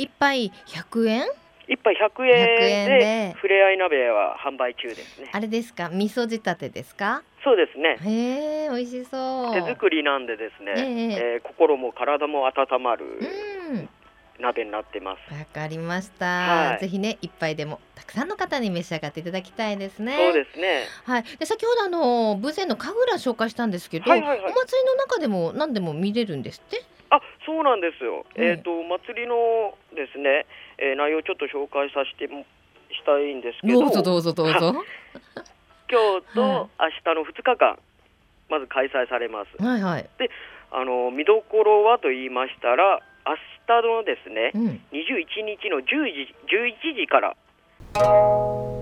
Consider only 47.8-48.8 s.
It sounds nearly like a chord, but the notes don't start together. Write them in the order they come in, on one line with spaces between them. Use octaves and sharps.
G#3 B2 B3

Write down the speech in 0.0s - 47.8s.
一杯100円？一杯100円でふれあい鍋は販売中ですね。あれですか、味噌仕立てですか？そうですね。へえ、美味しそう。手作りなんでですね、えー、えー、心も体も温まる鍋になってます。わかりました、はい、ぜひね一杯でもたくさんの方に召し上がっていただきたいですね。そうですね。はい。で先ほどあの豊前の神楽紹介したんですけど、はいはいはい、お祭りの中でも何でも見れるんですって？あ、そうなんですよ。うん、えっ、ー、とお祭りのですね、えー、内容ちょっと紹介させてもしたいんですけど。どうぞどうぞどうぞ。今日と明日の2日間、まず開催されます。はいはい、で あの見どころはと言いましたら明日のですね、うん、21日の10時11時から、